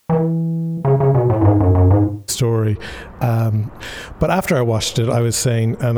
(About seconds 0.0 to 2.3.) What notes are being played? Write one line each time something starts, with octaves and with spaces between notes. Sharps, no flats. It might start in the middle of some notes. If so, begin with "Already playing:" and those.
E3
C#3
C#3
B2
A2
F#2
G#2
F#2
F#2
G#2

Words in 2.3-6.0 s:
story um, but after I watched it I was saying and